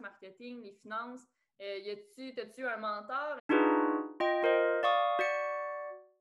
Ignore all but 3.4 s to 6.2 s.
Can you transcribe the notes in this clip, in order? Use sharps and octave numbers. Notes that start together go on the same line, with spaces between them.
D4 D#4 F4 F#4 G#4 B4
F4 D#5 G5
F4 A#4 C5 D#5
D5 F5 C#6 D#6
F#4 D5 C#7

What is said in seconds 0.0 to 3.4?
marketing, les finances? y a-tu, as-tu un mentor?